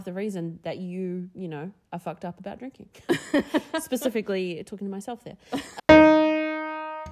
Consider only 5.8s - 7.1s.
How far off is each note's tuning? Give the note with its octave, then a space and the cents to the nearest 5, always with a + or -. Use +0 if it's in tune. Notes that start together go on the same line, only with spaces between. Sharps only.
D#4 +0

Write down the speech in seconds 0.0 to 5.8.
the reason that you you know are fucked up about drinking specifically talking to myself there